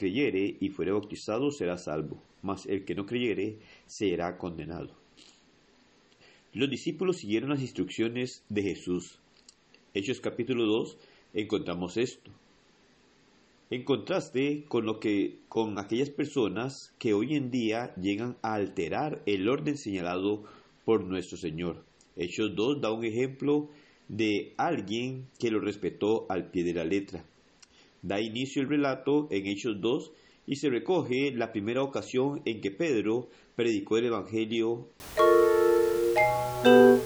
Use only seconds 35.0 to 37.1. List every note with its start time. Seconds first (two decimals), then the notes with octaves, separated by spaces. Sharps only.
35.17 F4 A4 A#4 D#5 C#6
36.16 B2 D#5 G#5 C7
36.65 B3 G4 A4 E7 F#7